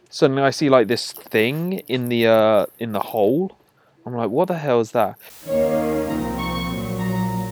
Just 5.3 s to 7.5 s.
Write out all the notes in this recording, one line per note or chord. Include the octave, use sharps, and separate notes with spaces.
D#2 D#3 A#3 C#4 C#5
C2 A#2 F3 C4 A#5
C#6
A#1 A#2 F#3
A#5